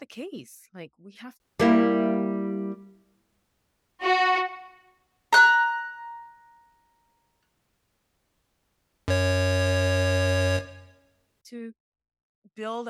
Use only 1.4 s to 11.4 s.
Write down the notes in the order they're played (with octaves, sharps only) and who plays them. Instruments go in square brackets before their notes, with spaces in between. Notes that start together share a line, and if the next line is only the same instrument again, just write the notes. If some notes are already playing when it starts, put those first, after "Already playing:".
[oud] G3 A#3 E4
[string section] F#4
[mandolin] A#5 F#6
[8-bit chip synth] F#2 C#5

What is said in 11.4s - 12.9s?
to build